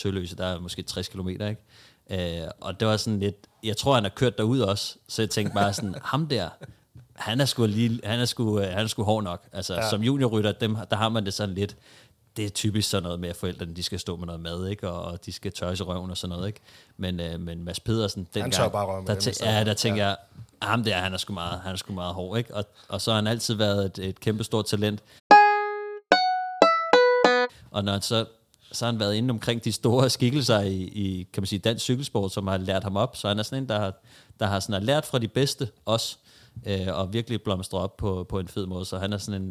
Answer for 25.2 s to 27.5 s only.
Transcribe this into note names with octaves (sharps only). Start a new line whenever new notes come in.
G#4
F#5
E5
B4
B3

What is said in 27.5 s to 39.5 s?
og når han så, så har han været inde omkring de store skikkelser i, i kan man sige, dansk cykelsport, som har lært ham op, så han er sådan en, der har, der har sådan har lært fra de bedste også, øh, og virkelig blomstret op på, på en fed måde, så han er sådan en,